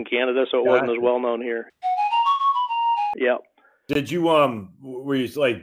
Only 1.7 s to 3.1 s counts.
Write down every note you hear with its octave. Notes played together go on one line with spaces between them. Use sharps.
F#5
G#5
A#5
C#6
C#6
B5
A#5
G#5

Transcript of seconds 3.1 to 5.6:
Yeah. Did you um? Were you like?